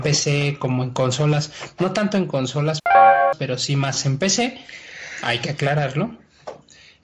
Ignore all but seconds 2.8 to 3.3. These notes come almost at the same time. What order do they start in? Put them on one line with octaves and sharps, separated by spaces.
F5 G5 C#5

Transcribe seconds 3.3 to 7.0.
pero sí más en PC, hay que aclararlo,